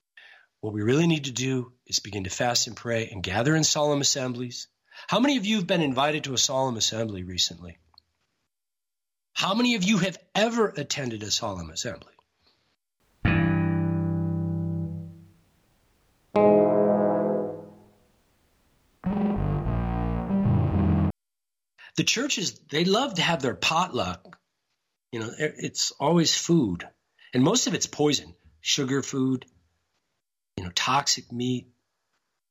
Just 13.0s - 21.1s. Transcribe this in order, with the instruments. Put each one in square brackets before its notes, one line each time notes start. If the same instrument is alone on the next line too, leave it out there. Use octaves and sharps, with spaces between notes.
[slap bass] G2 E3
[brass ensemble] G#2 B2 E3 [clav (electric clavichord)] G#3
[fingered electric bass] F#3 G#3
G1
A#1
G3
F#2 A#2 D3
F2 D#3 G3